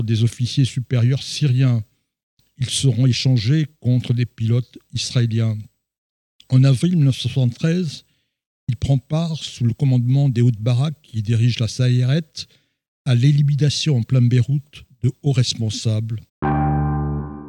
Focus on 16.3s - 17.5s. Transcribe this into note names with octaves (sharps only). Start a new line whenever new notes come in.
D2 G5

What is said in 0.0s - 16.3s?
des officiers supérieurs syriens. Ils seront échangés contre des pilotes israéliens. En avril 1973, il prend part, sous le commandement d'Ehud Barak, qui dirige la Sayeret, à l'élimination en plein Beyrouth de hauts responsables